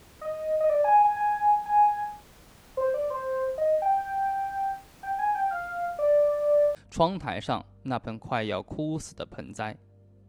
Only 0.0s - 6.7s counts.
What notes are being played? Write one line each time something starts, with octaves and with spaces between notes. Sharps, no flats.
D#5
D#5
D5
G#5
G#5
G#5
G#5
C5
D5
C5
D#5
G5
G5
G#5
G5
F5
D5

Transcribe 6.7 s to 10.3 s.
窗台上那盆快要枯死的盆栽。